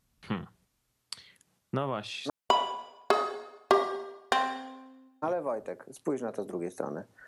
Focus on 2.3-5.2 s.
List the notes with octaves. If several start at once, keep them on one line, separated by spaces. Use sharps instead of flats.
B5
G#4
G4
C4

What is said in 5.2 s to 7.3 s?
No ale Wojtek, spójrz na to z drugiej strony.